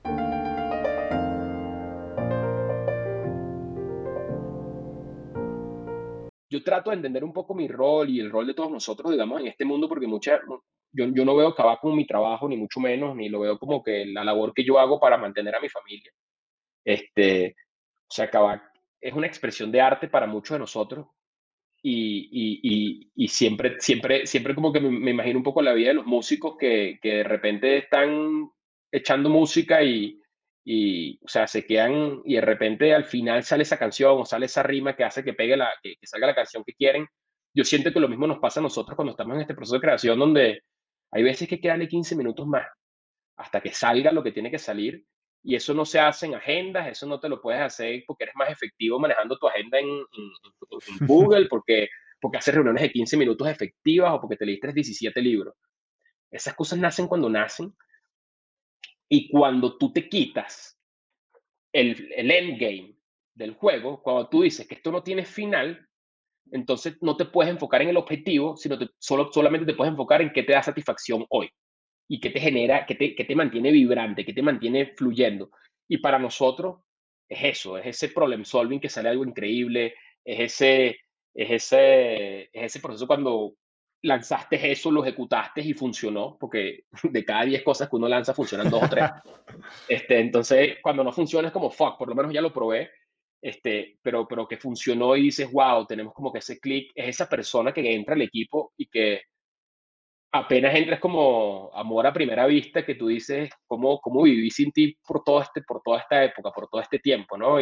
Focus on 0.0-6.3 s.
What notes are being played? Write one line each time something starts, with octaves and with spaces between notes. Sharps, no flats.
D#2 D3 A3 G5
F5
G5
G5
F5
D#5
D5
D#5
F2 D#3 A3 C4 F5
A#1 A#2 F3 D5
C5
A#4
C5
D5
D5
G4
F2 C3 F3 F4
G4
A#4
C5
D5
D2 C3 F3 A3 C5
A#1 A#2 F3 A#4
A#4